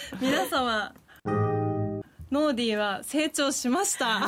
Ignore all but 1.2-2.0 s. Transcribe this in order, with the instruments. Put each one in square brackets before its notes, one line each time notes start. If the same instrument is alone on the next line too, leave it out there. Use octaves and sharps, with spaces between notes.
[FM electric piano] A1 G#2 G4 D#5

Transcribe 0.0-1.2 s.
皆様